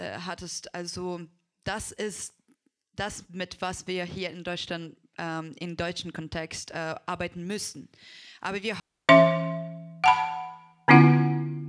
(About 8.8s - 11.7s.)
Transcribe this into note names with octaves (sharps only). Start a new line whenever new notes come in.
E3 C#4 E5 C6
F#5 A5 B5
D3 B3 C#4 E4 F4 F#5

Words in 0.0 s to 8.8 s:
äh, hattest, also das ist das, mit was wir hier in Deutschland ähm, im deutschen Kontext äh, arbeiten müssen. Aber wir